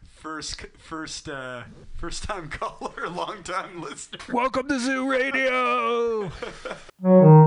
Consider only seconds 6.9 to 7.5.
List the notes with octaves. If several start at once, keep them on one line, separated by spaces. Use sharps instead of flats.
F#3
D#3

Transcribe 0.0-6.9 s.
First, first, uh, first time caller, long time listener. Welcome to Zoo Radio.